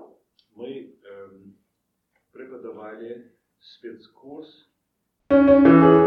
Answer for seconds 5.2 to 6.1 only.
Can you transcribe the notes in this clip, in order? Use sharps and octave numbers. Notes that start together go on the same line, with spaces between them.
C#4
C#4
E3
G#4